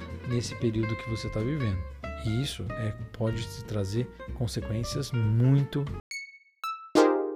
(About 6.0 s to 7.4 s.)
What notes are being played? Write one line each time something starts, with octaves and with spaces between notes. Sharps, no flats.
C#7
E6
D#4 F4 G4 G#4 A#4 C5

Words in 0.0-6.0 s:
nesse período que você está vivendo. E isso é, pode te trazer consequências muito